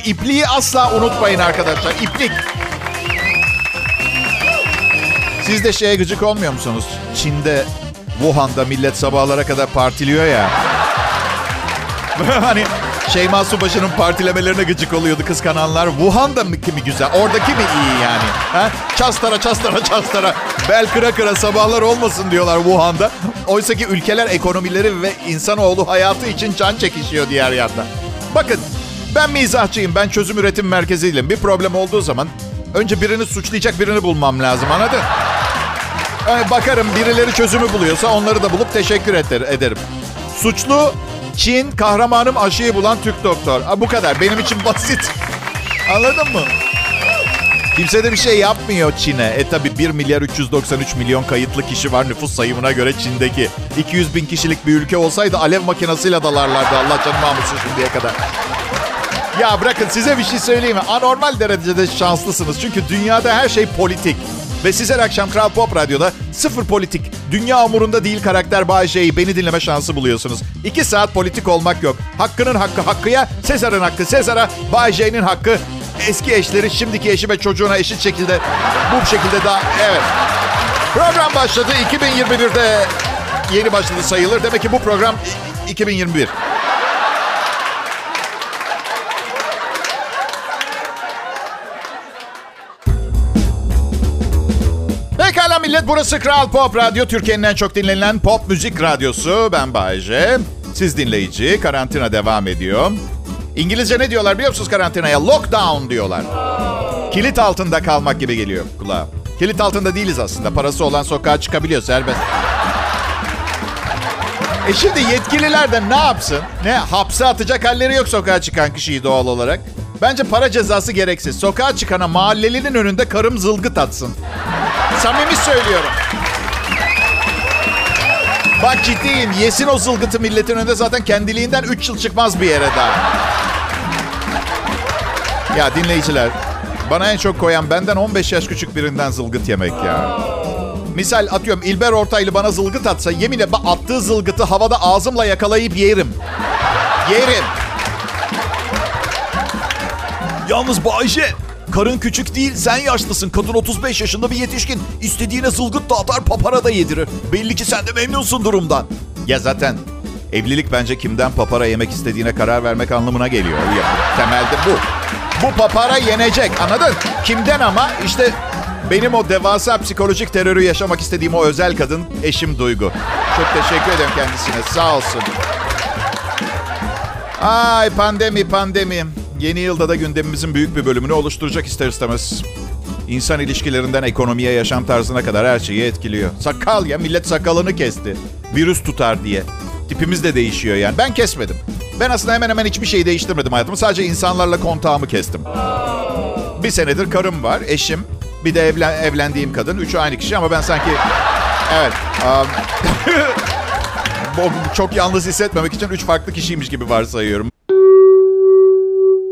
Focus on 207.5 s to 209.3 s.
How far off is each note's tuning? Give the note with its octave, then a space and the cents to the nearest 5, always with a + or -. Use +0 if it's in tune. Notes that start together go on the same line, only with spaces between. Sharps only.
G4 -45